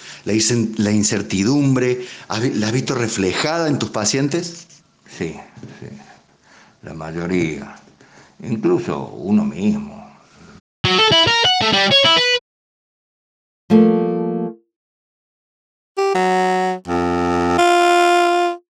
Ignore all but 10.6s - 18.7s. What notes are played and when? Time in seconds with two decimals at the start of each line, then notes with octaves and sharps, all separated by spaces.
10.85 F#3
10.98 A4
11.12 E4
11.27 A#4
11.45 F#5
11.61 A3
11.73 G3
11.91 C#5
12.04 E4
12.16 B4
13.70 F3 G3 A3 A#3
15.98 G4
16.15 F#3
16.88 F2
17.58 F4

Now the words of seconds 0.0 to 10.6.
la, incertidumbre, ¿la has visto reflejada en tus pacientes? Sí, sí, la mayoría. Incluso uno mismo,